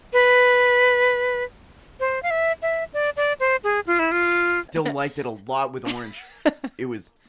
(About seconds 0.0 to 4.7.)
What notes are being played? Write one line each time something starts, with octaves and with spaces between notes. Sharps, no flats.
B4
C5
F5
E5
E5
D5
D5
C5
G#4
F4
E4
F4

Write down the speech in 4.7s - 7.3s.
still liked it a lot with orange. it was